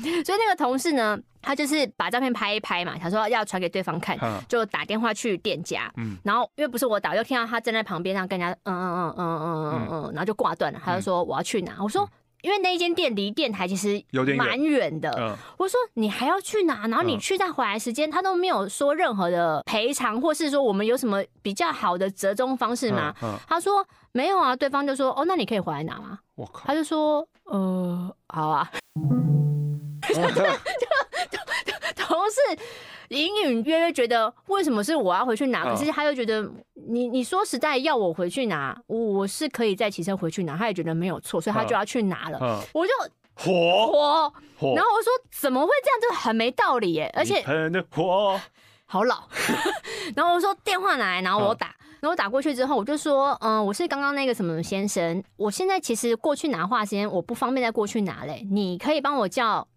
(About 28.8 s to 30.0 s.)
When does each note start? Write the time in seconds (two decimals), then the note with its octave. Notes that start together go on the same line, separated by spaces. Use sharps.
28.96 D#3
29.03 C#3
29.10 B3
29.18 E3
29.25 D3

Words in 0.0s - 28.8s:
所以那个同事呢，他就是把照片拍一拍嘛，他说要传给对方看，就打电话去店家，然后因为不是我打，就听到他站在旁边，上跟人家嗯嗯嗯嗯嗯嗯嗯，然后就挂断了。他就说我要去哪？我说因为那一间店离电台其实有点蛮远的。我说你还要去哪？然后你去再回来时间，他都没有说任何的赔偿，或是说我们有什么比较好的折中方式吗？他说没有啊。对方就说哦，那你可以回来拿吗？我靠，他就说呃，好啊。